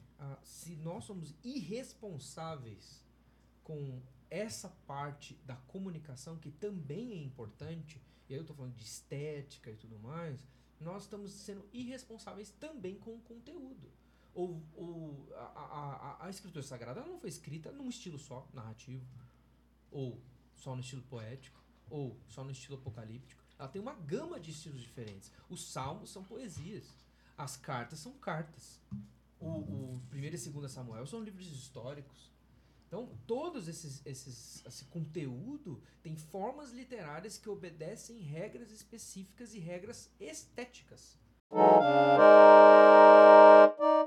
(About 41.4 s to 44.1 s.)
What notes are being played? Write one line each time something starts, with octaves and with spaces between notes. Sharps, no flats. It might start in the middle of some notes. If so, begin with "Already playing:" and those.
E3 F#3 G#3 D#4 A4
C#3 D4 F5
G#3 D#4 A#4 C5 D5
D#4 D5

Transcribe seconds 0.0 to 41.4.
ah, se nós somos irresponsáveis com essa parte da comunicação, que também é importante, e aí eu estou falando de estética e tudo mais, nós estamos sendo irresponsáveis também com o conteúdo. Ou, ou a, a, a, escritura sagrada não foi escrita num estilo só, narrativo, ou só no estilo poético, ou só no estilo apocalíptico. Ela tem uma gama de estilos diferentes. Os salmos são poesias. As cartas são cartas. O, o 1 e 2 Samuel são livros históricos. Então, todos esses, esses esse conteúdo tem formas literárias que obedecem regras específicas e regras estéticas